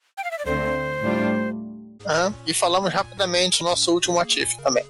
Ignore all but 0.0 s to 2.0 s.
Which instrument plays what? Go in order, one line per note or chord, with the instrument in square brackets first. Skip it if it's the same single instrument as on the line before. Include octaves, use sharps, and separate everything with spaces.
[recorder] G5
F5
E5
D5
[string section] D2 D3 A3 C4 [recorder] C5
[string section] A2 G3 D4 F4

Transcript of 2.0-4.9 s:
Aham. E falamos rapidamente nosso último ativo também.